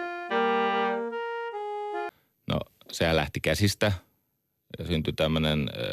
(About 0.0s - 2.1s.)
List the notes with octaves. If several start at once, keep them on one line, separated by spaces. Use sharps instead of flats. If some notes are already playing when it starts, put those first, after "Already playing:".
Already playing: F4
G3 A#3
A#3
A#4
G#4
F4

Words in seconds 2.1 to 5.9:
no sehän lähti käsistä ja syntyi tämmöinen